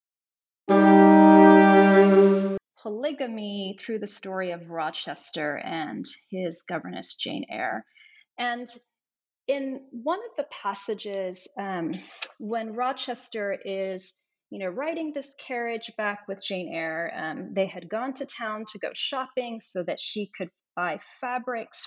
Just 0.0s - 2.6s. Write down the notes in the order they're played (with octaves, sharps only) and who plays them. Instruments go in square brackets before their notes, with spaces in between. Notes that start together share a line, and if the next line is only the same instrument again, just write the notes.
[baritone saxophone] G3 [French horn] D#4 [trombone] G4